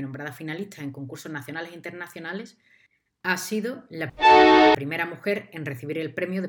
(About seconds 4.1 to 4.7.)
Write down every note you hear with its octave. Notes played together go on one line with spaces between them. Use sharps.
D#4 F#4 A4 A5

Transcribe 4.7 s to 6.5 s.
primera mujer en recibir el Premio de